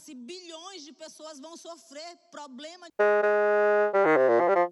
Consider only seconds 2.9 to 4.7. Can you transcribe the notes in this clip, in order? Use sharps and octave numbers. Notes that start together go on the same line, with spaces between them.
G#3
G#3
G3
D#3
C3
A#2
F3
G3
F3